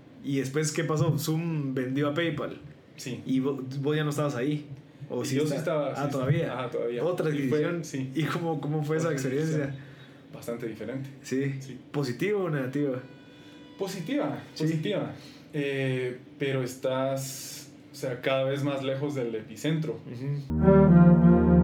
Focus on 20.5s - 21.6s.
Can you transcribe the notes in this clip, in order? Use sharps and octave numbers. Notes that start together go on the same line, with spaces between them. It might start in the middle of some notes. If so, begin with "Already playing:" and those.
Already playing: D#2
G3
F3
F3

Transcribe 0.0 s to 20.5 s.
Y después, ¿qué pasó? Zoom vendió a PayPal Sí. y vos, vos ya no estabas ahí. ¿O Y yo sí estaba, Ah, sí, todavía. Ajá, todavía. Otra Y fue- adquisición. sí. ¿Y cómo, cómo fue esa experiencia? Bastante diferente. Sí. Sí. ¿Positivo o negativo? Positiva, Sí. positiva. Eh, pero estás, o sea, cada vez más lejos del epicentro, Ujú.